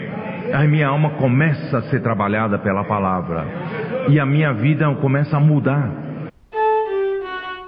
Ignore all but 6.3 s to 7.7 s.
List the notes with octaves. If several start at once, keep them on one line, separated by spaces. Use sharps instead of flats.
A4
G4
F#4